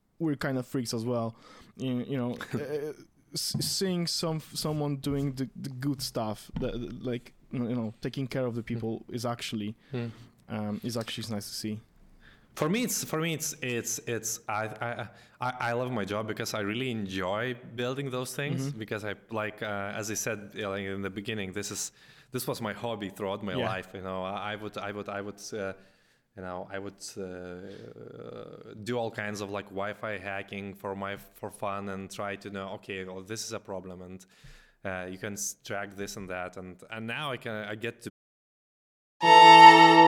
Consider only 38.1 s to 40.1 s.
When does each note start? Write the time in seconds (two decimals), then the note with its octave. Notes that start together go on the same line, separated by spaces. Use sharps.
39.24 E3 A4 A#5